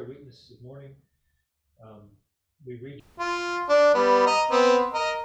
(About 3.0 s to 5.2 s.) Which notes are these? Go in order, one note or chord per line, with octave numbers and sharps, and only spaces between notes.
F4
D4
G3 B3
D#5 A#5
B3 C4
A#4 D#5